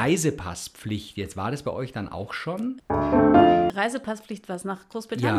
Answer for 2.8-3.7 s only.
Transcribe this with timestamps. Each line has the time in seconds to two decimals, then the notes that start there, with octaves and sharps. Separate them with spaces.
2.90 D2
3.12 D3 A3 C4
3.34 F2 F4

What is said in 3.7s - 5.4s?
Reisepasspflicht, was nach Großbritannien?